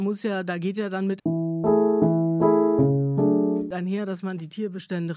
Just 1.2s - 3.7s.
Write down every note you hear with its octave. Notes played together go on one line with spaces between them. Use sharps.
E3
A3 E4 G#4
E3
A3 E4 G#4
C#3
F#3 A3 D4 G#4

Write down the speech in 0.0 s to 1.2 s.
muss ja, da geht ja dann mit